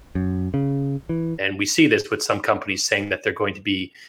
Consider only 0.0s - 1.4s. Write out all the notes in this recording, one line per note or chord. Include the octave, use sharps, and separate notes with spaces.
F#2
C#3
E3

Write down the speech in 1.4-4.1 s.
And we see this with some companies saying that they're going to be